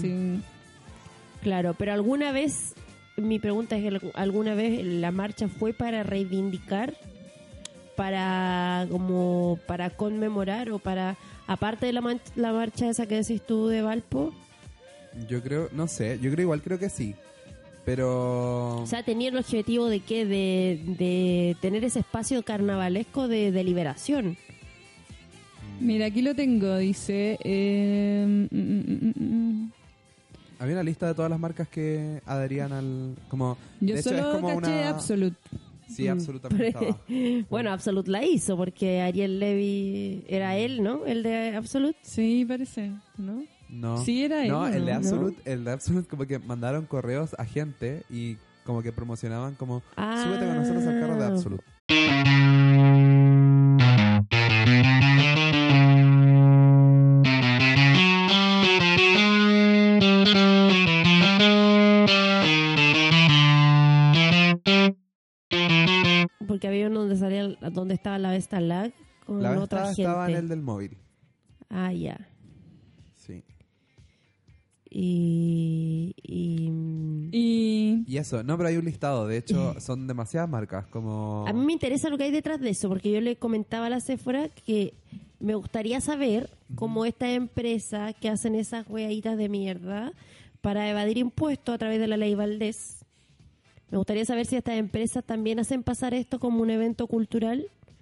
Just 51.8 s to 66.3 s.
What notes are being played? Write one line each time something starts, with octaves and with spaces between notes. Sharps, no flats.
D#3
C#3
C#3
B2
G#2
A#2
A2
B2
C3
C#3
D3
D#3
D3
C#3
C3
B2
C3
C#3
F#3
G3
F#3
F3
F#3
G#3
G3
G#3
G3
F#3
E3
F3
G3
G#3
G3
D#3
D3
D#3
E3
D3
E3
F3
G3
F3
E3
F#3
F3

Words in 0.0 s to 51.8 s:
sí. Claro, pero alguna vez, mi pregunta es, ¿alguna vez la marcha fue para reivindicar, para como para conmemorar o para, aparte de la, man- la marcha esa que decís tú de Valpo, Yo creo, no sé, yo creo igual creo que sí. Pero... o sea, tenía el objetivo de qué, de, de tener ese espacio carnavalesco de, de liberación. Mira, aquí lo tengo. Dice... eh, mm, mm, mm. Había una lista de todas las marcas que adherían al... Como, Yo de hecho, solo es como caché una... Absolute. Sí, absolutamente estaba. bueno, Absolute la hizo porque Ariel Levy era él, ¿no? El de Absolute. Sí, parece, ¿no? No. Sí, era él, No, el de ¿no? Absolute, el de Absolute como que mandaron correos a gente y como que promocionaban como Ah. súbete con nosotros al carro de Absolute.